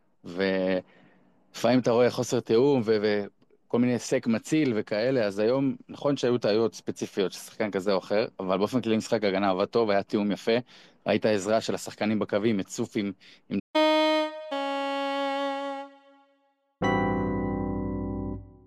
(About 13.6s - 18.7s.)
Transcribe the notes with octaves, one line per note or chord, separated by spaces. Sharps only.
D#4
C#4
A1 G2 C4 F#4 B5 B6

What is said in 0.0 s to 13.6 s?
ולפעמים אתה רואה חוסר תיאום, כל מיני היסק מציל וכאלה, אז היום, נכון שהיו טעויות ספציפיות של שחקן כזה או אחר, אבל באופן כללי משחק הגנה עבד טוב, היה תיאום יפה, ראית עזרה של השחקנים בקווים, את סוף עם, עם